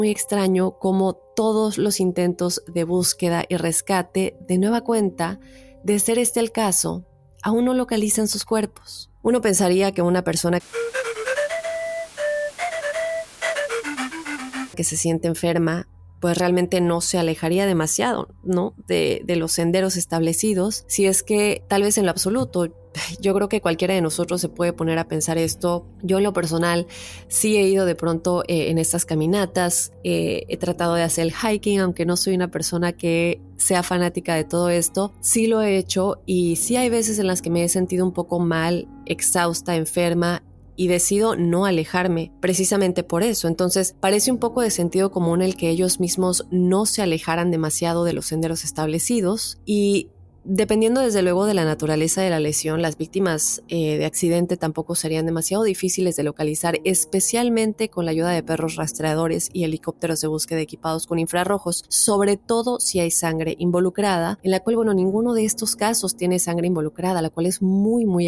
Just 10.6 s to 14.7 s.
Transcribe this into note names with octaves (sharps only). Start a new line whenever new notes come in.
A#4
C5
A#4
A4
C5
D5
E5
E5
D5
F5
E5
D5
E5
E5
D5
A#4
D4
C4
E4
D4
C4
C4